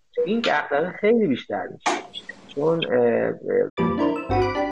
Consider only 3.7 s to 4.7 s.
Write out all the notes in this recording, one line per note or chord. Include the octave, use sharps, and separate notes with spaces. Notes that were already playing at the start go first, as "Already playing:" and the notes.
F2 A#2 G3 B4 D6 A6
D4 E4 A#4 C5
E6
G1 C4 F#4 B5 D#7
B5 D6 F#6 D7
D4 G4 B5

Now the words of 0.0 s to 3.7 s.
این دغدغه خیلی بیشتر میشه. چون